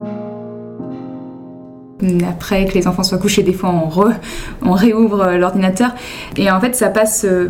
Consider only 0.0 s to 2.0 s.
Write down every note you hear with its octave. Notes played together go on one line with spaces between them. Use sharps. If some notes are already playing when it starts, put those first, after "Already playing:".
Already playing: A#2 F3 G#3 A#3 F4
C3 F3 C4 D#4